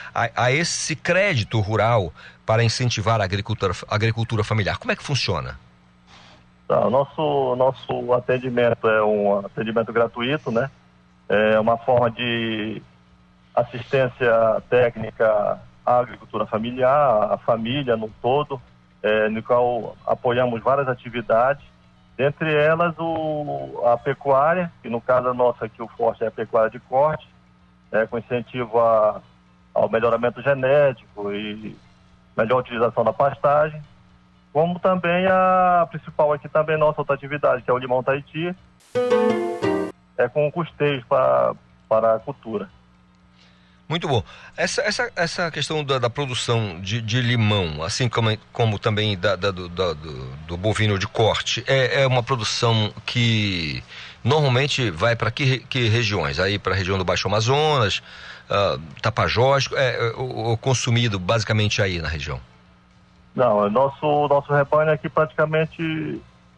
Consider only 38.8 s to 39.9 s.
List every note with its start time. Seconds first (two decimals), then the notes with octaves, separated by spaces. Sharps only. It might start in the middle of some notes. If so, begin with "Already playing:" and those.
38.95 B3
39.10 A3 B3 B4
39.30 F4
39.62 F#2 D#4 G4